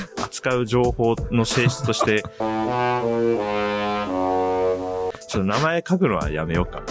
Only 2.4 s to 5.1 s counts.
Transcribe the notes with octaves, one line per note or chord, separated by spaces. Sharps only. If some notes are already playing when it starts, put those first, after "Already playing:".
Already playing: A2
B2
A#2
G#2
F#2
F#2